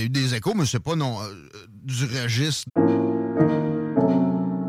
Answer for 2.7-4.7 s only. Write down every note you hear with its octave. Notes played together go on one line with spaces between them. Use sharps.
A2 F3 A#3 C#4
D#3 A#3 D#4 A#4
C3 F#3 A3 C#4 A4